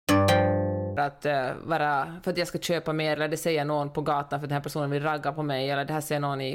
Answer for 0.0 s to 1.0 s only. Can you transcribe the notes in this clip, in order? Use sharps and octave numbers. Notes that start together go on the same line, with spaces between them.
G2 D5
F3 G5